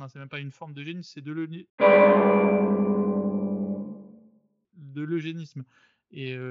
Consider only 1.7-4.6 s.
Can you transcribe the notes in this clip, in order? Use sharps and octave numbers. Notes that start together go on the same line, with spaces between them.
D2 G2 G#3 B4 D5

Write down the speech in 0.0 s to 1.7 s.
Hein, c'est même pas une forme d'eugénisme, c'est de